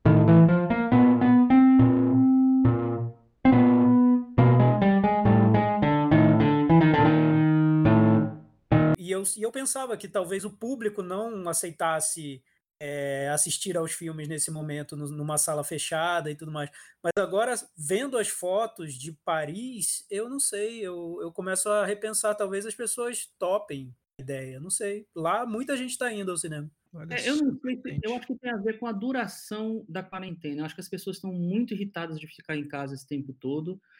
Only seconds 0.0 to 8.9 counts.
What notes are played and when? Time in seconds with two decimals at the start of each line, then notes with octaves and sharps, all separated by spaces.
0.05 A2 D#3
0.28 E3
0.48 F3
0.70 A#3
0.92 A#2 B3
1.21 B3
1.50 C4
1.79 A#2
2.65 A#2
3.45 C4
3.52 A#2 B3
4.38 B2 A#3
4.60 G#3
4.82 G3
5.04 G#3
5.25 A2 G3
5.54 G#3
5.82 D3
6.11 A2 D#3
6.40 D3
6.70 E3
6.81 D#3
6.94 A#2 D3
7.05 D#3
7.85 A2
8.72 A#2 D#3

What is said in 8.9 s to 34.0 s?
E eu, e eu pensava que talvez o público não aceitasse é, assistir aos filmes nesse momento, numa sala fechada e tudo mais. Mas agora, vendo as fotos de Paris, eu não sei, eu, eu começo a repensar, talvez as pessoas topem a ideia, não sei. Lá muita gente está indo ao cinema. É, eu não sei, eu acho que tem a ver com a duração da quarentena. Eu acho que as pessoas estão muito irritadas de ficar em casa esse tempo todo